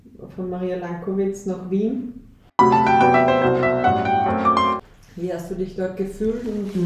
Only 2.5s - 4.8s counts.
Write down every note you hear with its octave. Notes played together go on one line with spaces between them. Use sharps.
D2 C3 F#3 B5
A5
G5
E2 C3 F#3 B3 G5
E5
C5
C2 B2 F#3 C5
E5
A1 G2 F#3 F#5
G5
F#2 F#3 A3 C4
D6
C6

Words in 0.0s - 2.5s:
von Maria Lankowitz nach Wien?